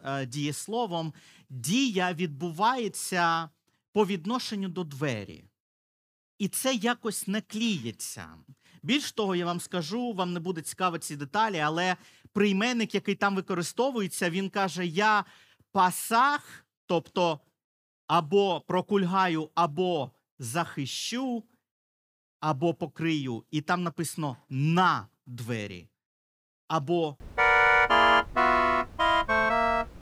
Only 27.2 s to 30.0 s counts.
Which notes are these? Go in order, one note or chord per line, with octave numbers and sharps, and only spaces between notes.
A#4 B4 D5 F#5
A#3 E4 G#4 D5 C6 F6
B3 F4 F#4 E5
E4 D#5 F5 C6
A3 C5 C#6
A#3 E5